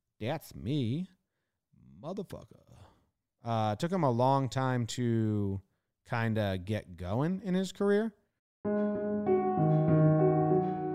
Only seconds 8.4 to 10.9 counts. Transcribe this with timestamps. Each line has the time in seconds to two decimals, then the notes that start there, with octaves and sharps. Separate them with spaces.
8.65 G#3
8.95 G#3
9.26 F#4
9.57 D#3
9.88 D#3
10.19 F#4
10.50 F#3